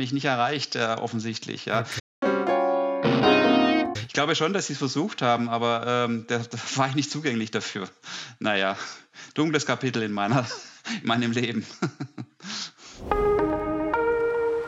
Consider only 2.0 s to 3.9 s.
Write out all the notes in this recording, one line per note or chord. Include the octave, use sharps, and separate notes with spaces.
G3 C4 C#4 F#4
G3 C#4 F4 C#5 G5
D2 C3 A#3
G2 C3 D#4 F4 G#4 F#5
A#3 C4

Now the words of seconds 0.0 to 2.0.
mich nicht erreicht, äh, offensichtlich. Ja. Okay.